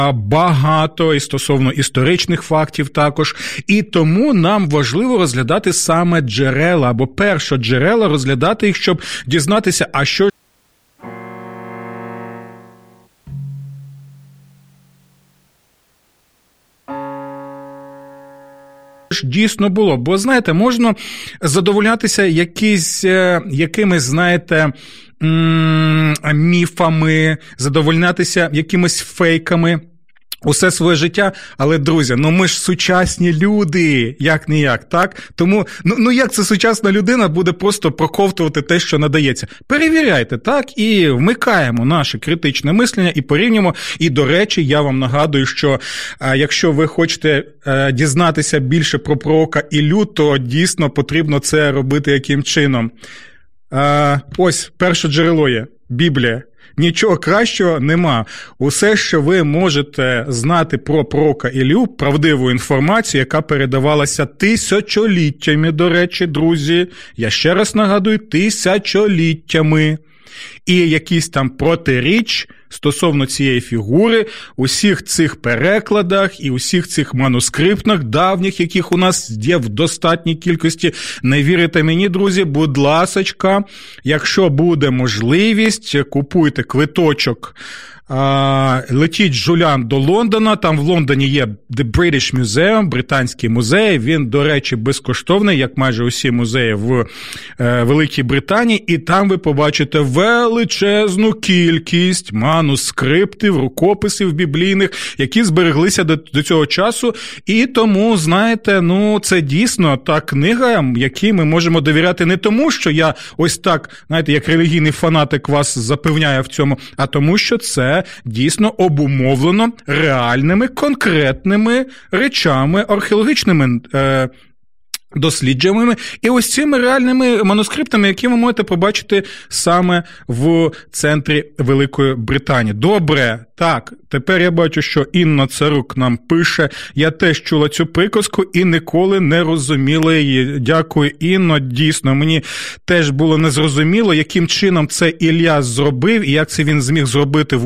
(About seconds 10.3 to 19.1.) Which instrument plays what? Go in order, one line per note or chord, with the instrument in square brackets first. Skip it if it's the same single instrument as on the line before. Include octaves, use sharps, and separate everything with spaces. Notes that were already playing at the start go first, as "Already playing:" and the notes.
[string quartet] A#2 F#3
[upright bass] C#3 F#3
[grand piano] C#3 C#4 A5